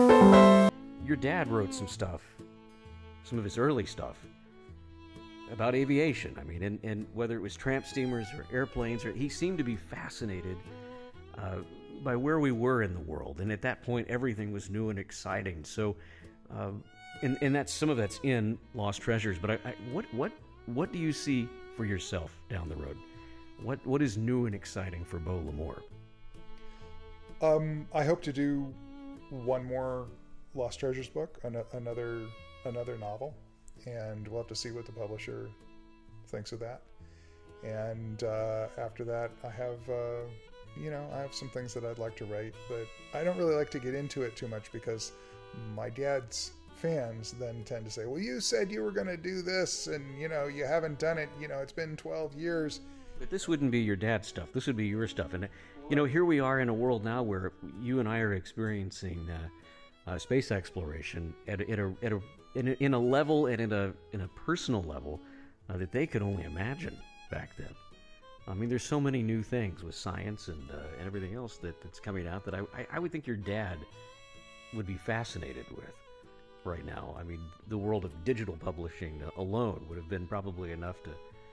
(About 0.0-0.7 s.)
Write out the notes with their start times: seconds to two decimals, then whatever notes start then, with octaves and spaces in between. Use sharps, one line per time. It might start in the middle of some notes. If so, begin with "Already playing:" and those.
Already playing: B3
0.09 A4 C5
0.21 G3
0.32 C5 E5